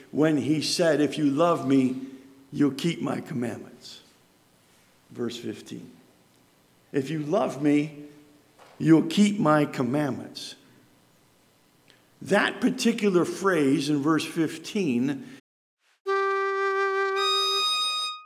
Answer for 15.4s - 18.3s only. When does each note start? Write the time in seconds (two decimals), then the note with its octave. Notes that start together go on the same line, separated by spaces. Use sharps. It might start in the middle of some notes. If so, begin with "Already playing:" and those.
16.06 G4
17.18 D#6